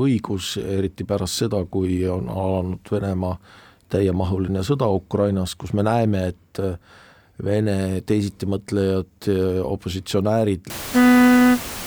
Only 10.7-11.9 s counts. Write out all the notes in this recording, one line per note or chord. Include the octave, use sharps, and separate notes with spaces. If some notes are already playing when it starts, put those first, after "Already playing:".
B3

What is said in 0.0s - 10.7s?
õigus, eriti pärast seda, kui on alanud Venemaa täiemahuline sõda Ukrainas, kus me näeme, et äh, Vene teisitimõtlejad, opositsionäärid